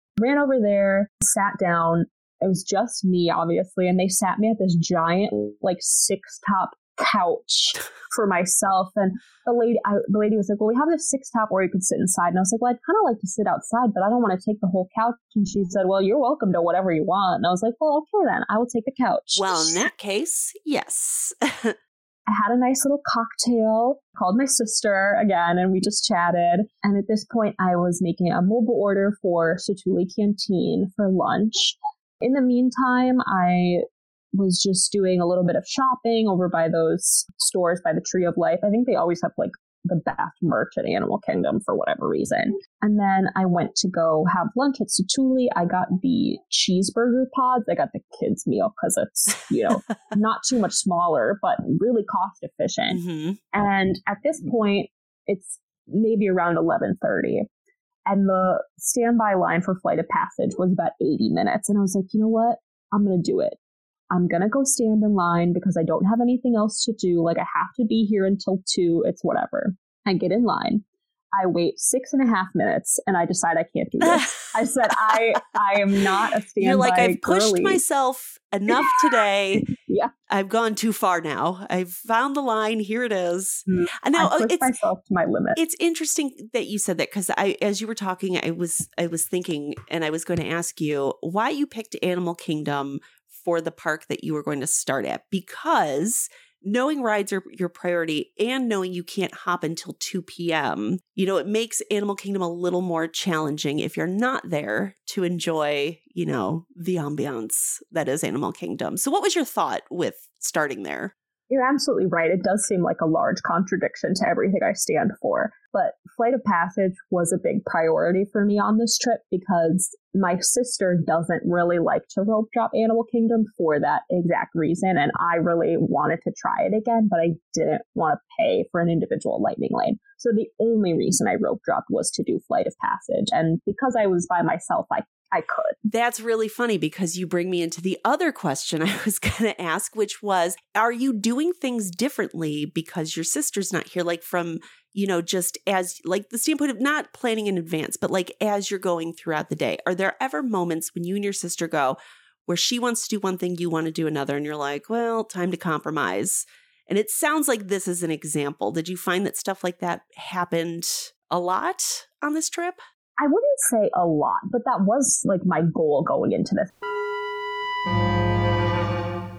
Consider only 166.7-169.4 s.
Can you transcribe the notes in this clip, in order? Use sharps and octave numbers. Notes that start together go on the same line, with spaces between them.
G#4 B5 F6
A#1 G#2 F3 F#3